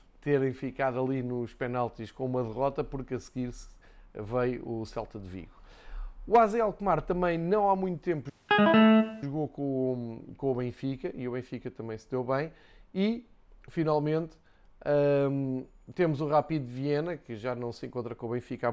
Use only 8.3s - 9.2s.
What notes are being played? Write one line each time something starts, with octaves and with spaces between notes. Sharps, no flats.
G#4
G#3
E4
A3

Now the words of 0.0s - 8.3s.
terem ficado ali nos penaltis com uma derrota, porque a seguir veio o Celta de Vigo. O AZ Alkmaar também não há muito tempo